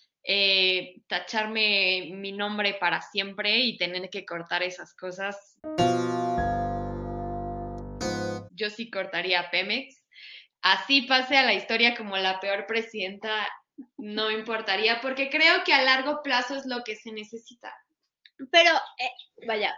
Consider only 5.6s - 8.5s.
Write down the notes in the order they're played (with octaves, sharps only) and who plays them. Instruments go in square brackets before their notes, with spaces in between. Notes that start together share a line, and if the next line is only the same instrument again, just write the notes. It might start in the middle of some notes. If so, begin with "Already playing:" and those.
[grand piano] D#4
[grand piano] B2 F7 [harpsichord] F3
[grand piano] G1 G#6
[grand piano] G#2 F3 [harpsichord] B3